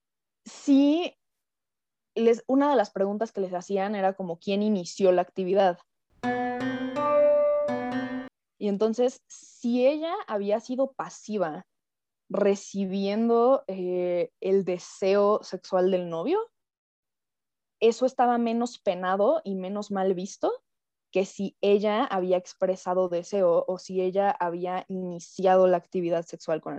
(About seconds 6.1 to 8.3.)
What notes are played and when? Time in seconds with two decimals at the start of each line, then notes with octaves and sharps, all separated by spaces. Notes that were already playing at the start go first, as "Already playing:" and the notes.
6.23 B3
6.60 C4
6.96 D4
7.68 B3
7.92 C4